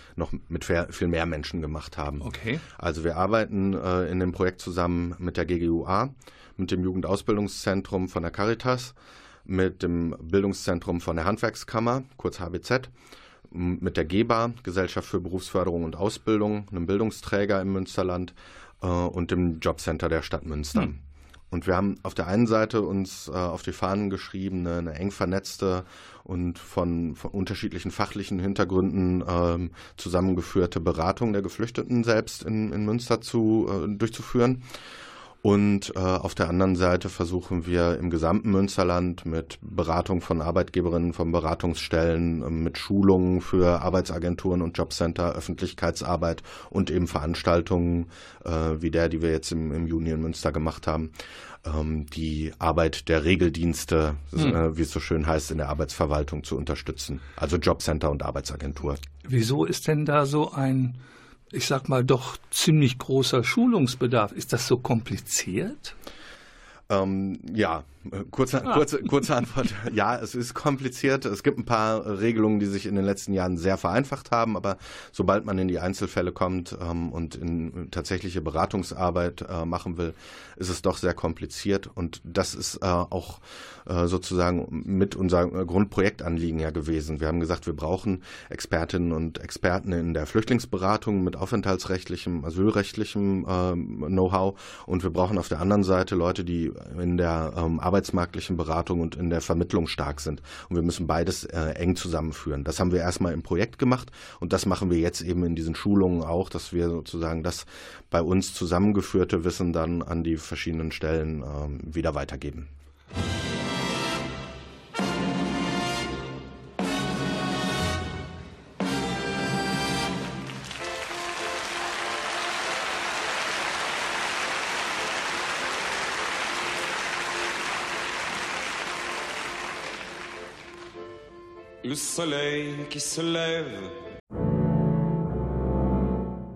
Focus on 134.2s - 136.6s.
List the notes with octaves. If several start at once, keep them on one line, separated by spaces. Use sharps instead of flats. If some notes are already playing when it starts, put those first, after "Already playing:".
G#1 D2 C#3 E3 F#3 A3
C2 B2 D3 F3 F#3 A3